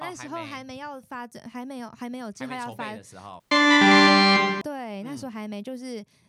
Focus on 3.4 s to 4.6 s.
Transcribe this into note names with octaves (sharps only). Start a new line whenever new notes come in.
D4 C6
B5
G3
C6